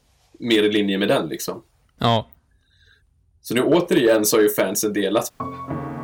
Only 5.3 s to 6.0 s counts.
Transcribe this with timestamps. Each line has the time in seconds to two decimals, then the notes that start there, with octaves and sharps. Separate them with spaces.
5.40 F1 C#6
5.68 D#2 C#3